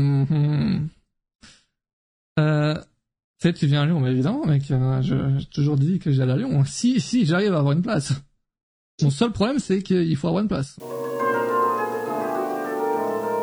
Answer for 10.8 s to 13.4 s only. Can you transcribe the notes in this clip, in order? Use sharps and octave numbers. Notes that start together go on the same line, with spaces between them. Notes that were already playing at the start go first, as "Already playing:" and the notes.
Already playing: C3 D#3 F#3 B3
C#5
C#5
A#2 G3 B3 D4 C5
A#4
A4
G#4
G#4
A4
D3 F3 A3 G#4
G4
F#4
G4
A4
A#4
A2 F3 G#3 A4
A4
A#4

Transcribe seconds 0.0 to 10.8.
Mm, euh, tu sais, tu viens à Lyon, mais évidemment, mec. Euh, j'ai toujours dit que j'allais à Lyon. Si, si, j'arrive à avoir une place. Mon seul problème, c'est qu'il faut avoir une place.